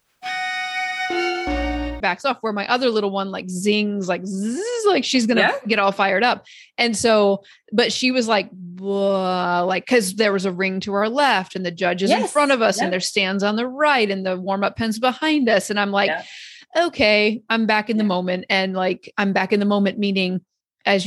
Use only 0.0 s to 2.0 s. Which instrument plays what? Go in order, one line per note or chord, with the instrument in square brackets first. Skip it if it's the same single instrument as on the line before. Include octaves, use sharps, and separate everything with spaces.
[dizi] F#5 [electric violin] D#6 A#6
[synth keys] F4 [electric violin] A4 F6
[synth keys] A#1 D4 C#5 [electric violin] D#4 A#5